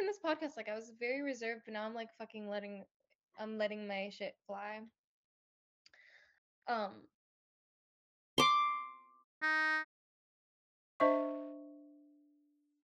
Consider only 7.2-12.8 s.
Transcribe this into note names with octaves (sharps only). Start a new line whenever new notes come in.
C6 D6
D#4
D4 C5 D#5 E5 C#6